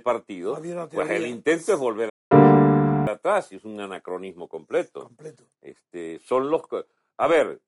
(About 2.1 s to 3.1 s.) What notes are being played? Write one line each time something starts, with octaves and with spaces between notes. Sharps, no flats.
D2 D3 G3 A#3